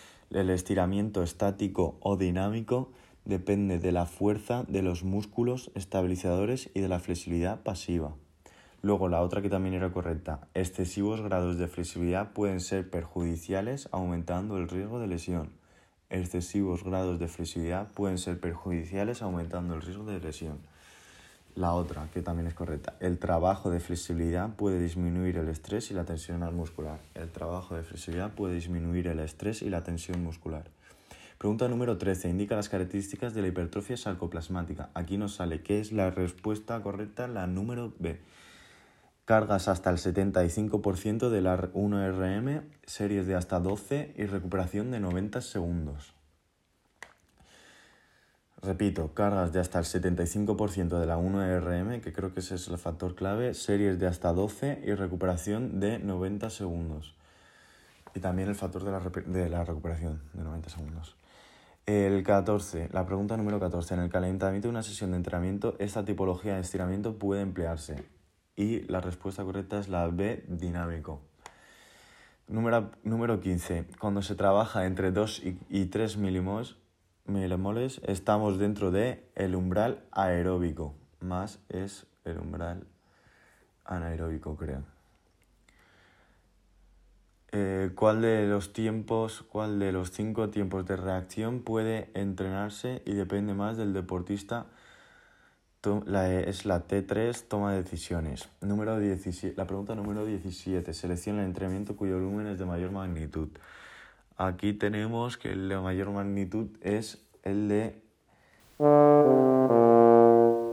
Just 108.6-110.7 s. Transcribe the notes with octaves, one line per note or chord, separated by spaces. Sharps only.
D3
C3
A#2